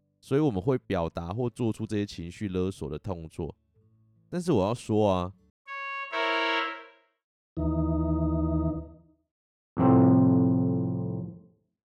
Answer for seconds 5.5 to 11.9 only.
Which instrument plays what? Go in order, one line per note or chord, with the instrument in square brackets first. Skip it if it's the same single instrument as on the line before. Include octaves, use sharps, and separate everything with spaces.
[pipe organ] C#5
E4 A#4 C5 C#5 E5
[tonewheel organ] D#2 E3 D#4
[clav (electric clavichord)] C2 F2 A2 C4